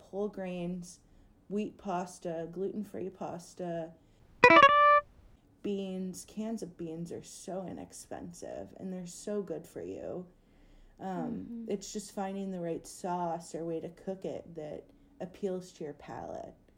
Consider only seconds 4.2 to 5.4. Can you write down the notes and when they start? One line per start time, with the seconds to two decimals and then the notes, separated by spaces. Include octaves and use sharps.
4.44 B4
4.50 E4
4.56 D5
4.63 C#5
4.69 D5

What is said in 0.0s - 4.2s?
Whole grains, wheat pasta, gluten-free pasta,